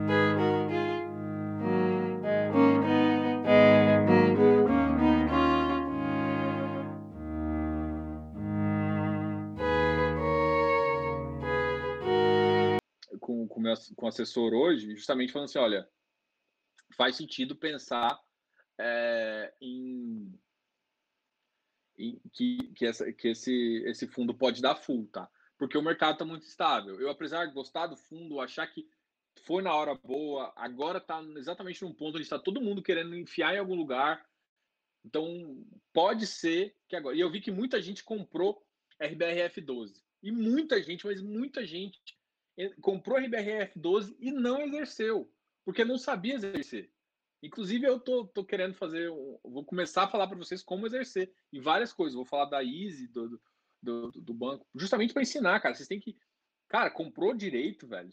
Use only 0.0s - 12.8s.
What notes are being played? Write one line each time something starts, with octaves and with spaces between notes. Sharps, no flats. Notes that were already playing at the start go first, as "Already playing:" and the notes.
Already playing: G#2 D#3
G#4 B4
F#4 A#4
F4 G#4
G#2 D#3
F#3 A#3
G#2 D#3 G#3
A#3 C#4
B3 D#4
G#2 D#3 G#3 B3
F#3 A#3
G#3 B3
D#2 D#3 A#3 C#4
B3 D#4
C#4 F4
G#2 D#3 C#4 F4
D#2 D#3
G#2 D#3
D#2 D#3 G#4 B4
A#4 C#5
D#2 C#3
G#4 B4
G#2 D#3 F#4 A#4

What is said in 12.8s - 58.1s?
com, com, meu, com assessor hoje, justamente falando assim: olha, faz sentido pensar é, em, em, que, que, essa, que esse, esse fundo pode dar full, tá? Porque o mercado está muito estável. Eu, apesar de gostar do fundo, achar que foi na hora boa, agora está exatamente num ponto onde está todo mundo querendo enfiar em algum lugar. Então, pode ser que agora. E eu vi que muita gente comprou RBRF12. E muita gente, mas muita gente comprou RBRF12 e não exerceu, porque não sabia exercer. Inclusive, eu tô, tô querendo fazer. Vou começar a falar para vocês como exercer. E várias coisas. Vou falar da Easy, do, do, do banco, justamente para ensinar, cara. Vocês têm que. Cara, comprou direito, velho.